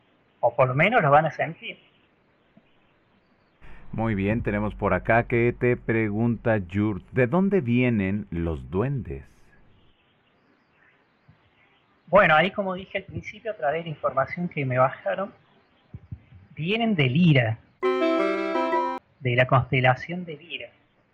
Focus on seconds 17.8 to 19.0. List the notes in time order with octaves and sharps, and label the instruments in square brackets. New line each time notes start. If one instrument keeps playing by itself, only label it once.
[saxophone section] C4 [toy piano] F#4
[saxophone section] E4
G3
E4
[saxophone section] C4 [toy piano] F4
[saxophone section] C4 [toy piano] F4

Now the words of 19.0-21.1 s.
de la constelación de Lira.